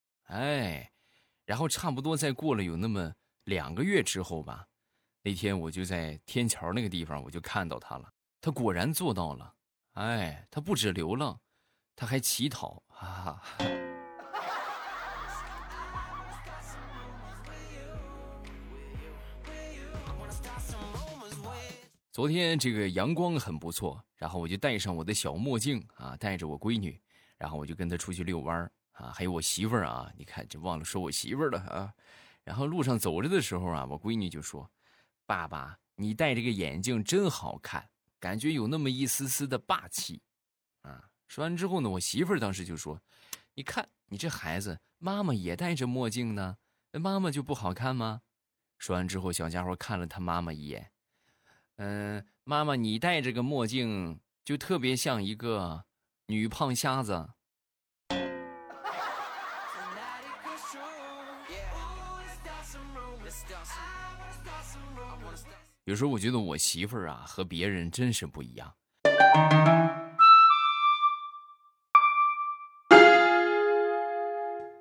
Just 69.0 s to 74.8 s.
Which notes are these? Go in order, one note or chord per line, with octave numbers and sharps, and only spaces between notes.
D5
G5
D#3
D#3
E3
E6
D6
D6
F4 G#4 F6 C7